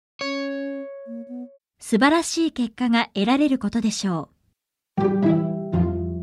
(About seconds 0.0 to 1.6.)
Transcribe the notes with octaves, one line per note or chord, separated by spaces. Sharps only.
C#4 C#5
A#3
B3